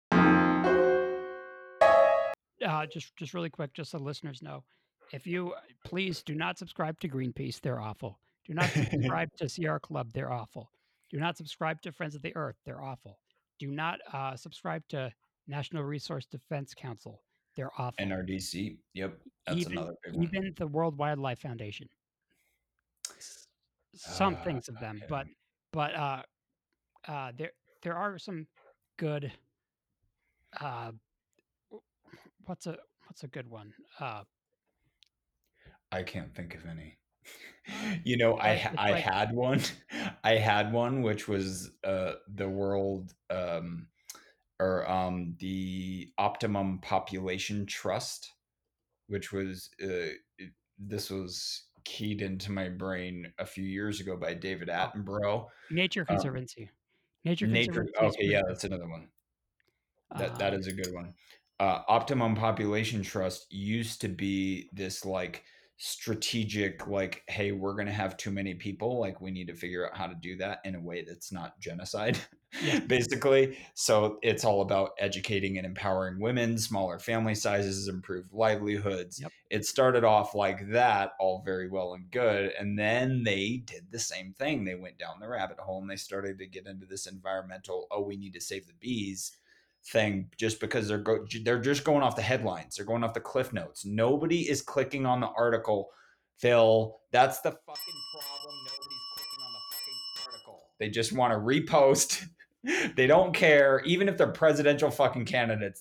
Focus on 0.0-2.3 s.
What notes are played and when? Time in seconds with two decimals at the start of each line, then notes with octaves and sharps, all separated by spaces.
0.12 F2 D#3
0.64 F#4 C5
1.81 C#5 D#5 E5 G#5